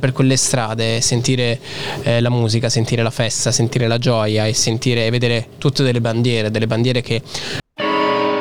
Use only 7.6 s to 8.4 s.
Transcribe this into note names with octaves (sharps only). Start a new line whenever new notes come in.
G#3 D#4 G#4 A4 C#5 D5 B5